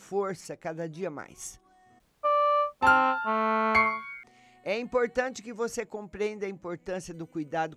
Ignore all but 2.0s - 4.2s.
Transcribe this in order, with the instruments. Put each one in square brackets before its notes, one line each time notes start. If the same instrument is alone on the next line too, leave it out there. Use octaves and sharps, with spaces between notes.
[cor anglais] D5
[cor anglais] C4 [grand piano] A5 F6
[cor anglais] A3
[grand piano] C#6 C7 C#7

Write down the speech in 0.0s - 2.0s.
força cada dia mais.